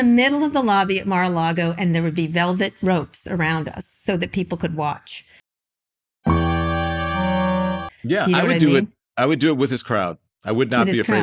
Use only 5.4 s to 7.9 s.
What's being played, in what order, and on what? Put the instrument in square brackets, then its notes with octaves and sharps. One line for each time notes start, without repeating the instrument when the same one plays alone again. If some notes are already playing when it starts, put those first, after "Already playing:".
[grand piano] E2 C#6 [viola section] C#5 D5 G5
[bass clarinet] F#3